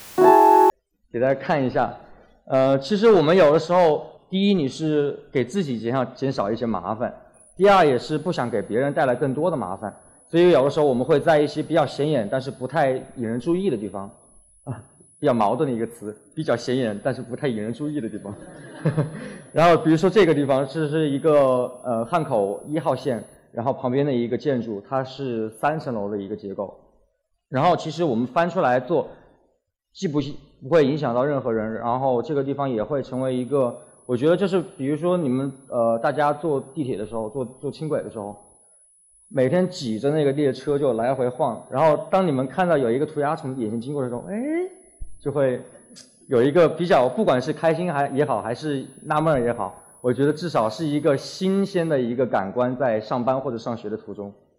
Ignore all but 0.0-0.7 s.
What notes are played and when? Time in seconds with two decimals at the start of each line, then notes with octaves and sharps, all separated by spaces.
0.18 F#4
0.21 E4
0.24 A5
0.27 G#4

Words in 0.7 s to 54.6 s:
给大家看一下，呃，其实我们有的时候。第一，你是给自己减少减少一些麻烦；第二，也是不想给别人带来更多的麻烦。所以有的时候我们会在一些比较显眼但是不太引人注意的地方，啊，比较矛盾的一个词，比较显眼但是不太引人注意的地方。然后比如说这个地方，这是一个呃汉口一号线，然后旁边的一个建筑，它是三层楼的一个结构。然后其实我们翻出来做，既不不会影响到任何人，然后这个地方也会成为一个，我觉得就是比如说你们呃大家坐地铁的时候，坐坐轻轨的时候，每天挤着那个列车就来回晃，然后当你们看到有一个涂鸦从眼前经过的时候，哎，就会有一个比较，不管是开心还也好，还是纳闷也好，我觉得至少是一个新鲜的一个感官，在上班或者上学的途中。